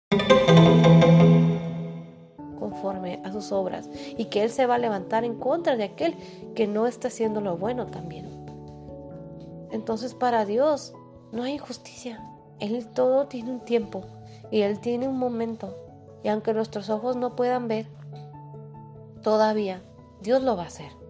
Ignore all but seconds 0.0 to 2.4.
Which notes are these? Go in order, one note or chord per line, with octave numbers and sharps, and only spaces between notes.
G3
D5
C4 G4 C5
E3 G4
E4 A4
E2
E3 C4
E3 C4
E2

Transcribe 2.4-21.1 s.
conforme a sus obras y que Él se va a levantar en contra de aquel que no está haciendo lo bueno también. Entonces para Dios no hay injusticia. Él todo tiene un tiempo y Él tiene un momento. Y aunque nuestros ojos no puedan ver, todavía Dios lo va a hacer.